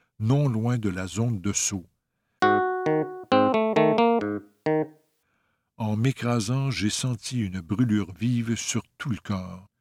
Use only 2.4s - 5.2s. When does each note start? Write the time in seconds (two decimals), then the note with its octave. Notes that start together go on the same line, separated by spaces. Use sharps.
2.42 G#2 F#4
2.86 D#3
3.32 G#2 C4
3.54 A3
3.76 D#3 A3
3.98 A#3
4.21 G#2
4.66 D#3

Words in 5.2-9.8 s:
En m'écrasant, j'ai senti une brûlure vive sur tout le corps.